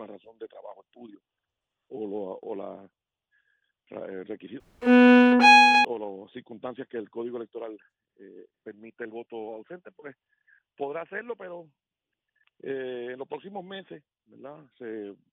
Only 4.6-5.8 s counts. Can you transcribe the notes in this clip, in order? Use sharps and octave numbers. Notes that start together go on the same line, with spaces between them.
B3
G#5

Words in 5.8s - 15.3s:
o las circunstancias que el Código Electoral eh, permite el voto ausente, pues podrá hacerlo, pero eh, en los próximos meses, ¿verdad? Se,